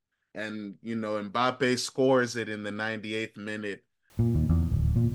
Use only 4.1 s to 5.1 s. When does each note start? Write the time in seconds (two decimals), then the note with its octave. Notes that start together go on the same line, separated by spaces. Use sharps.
4.19 A#2
4.35 D#2
4.49 E2
4.72 D1
4.96 A#2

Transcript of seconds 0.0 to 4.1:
And, you know, Mbappe scores it in the 98th minute.